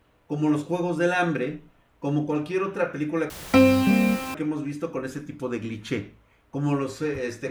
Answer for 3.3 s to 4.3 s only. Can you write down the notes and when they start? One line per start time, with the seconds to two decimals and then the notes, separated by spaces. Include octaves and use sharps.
3.54 G2 C4
3.87 G3 A#3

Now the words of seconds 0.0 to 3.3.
como los Juegos del Hambre, como cualquier otra película